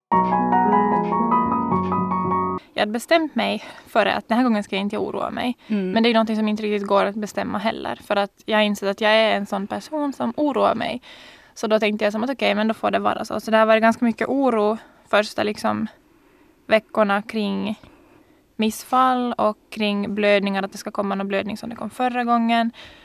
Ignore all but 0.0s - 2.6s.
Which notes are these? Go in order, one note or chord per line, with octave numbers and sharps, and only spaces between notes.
B1 A#5 C#6
G#5 B5
B3
F#5 A#5
G#3
G#5 B5
F3 G#5 B5
A#5 C#6
A#3
B5 D#6
F#1
B5 D#6
F#2 A#5 C#6
B5 D#6
F#2
A#5 C#6
F#2
A#5 C#6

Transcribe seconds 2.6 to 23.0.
jag hade bestämt mig för att den här gången ska jag inte oroa mig. Mm. Men det är ju någonting som inte riktigt går att bestämma heller. För att jag har insett att jag är en sån person som oroar mig. Så då tänkte jag som att okej, men då får det vara så. Så det har varit ganska mycket oro första liksom veckorna kring missfall och kring blödningar, att det ska komma någon blödning som det kom förra gången.